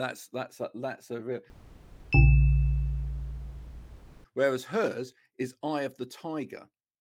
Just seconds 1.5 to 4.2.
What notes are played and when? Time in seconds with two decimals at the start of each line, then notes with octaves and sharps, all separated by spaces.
2.13 A#1 C#3 E7